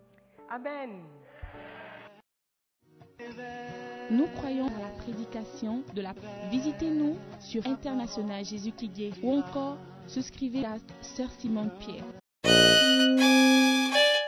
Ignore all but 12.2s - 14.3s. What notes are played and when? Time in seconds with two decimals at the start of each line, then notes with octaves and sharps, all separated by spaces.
12.44 A#1 D#5 F#6
12.81 C4
13.18 G#5 D6
13.91 D5 G#5